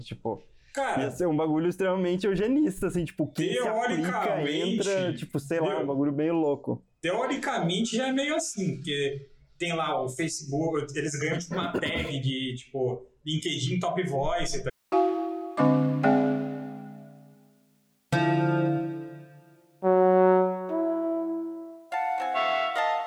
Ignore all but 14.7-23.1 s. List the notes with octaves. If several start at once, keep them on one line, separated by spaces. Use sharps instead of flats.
E4 F#4 F5 G#5
D3 G#3 C4 D4 D#5 D6
G#3 C4 G#4 D5 E5 G5
D3 F3 E4
F#3
E4
F5 F#5 A5
E3 C4 G#5
E5 F5 C#6
A#4 D#5 F5 A5